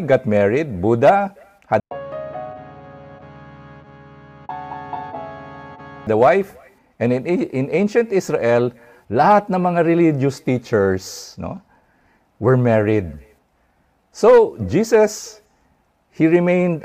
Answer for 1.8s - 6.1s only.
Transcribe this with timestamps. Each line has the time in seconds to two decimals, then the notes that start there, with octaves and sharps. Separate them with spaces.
1.91 D#2 C#3 G#3 C#5
2.12 D#5
2.33 D#5 F#5
2.55 D#2 C#3 G#3
3.20 D#2 C#3 G#3
3.84 D#2 C#3 G#3
4.49 D#2 C#3 G#3 C#4 G#4 F#5 A5
4.70 F#5 A5
4.93 F#5 A5
5.13 D#2 C#3 G#3 C#4 G#4 E5 G#5
5.78 D#2 C#3 G#3 C#4 G#4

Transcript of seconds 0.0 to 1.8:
got married. Buddha had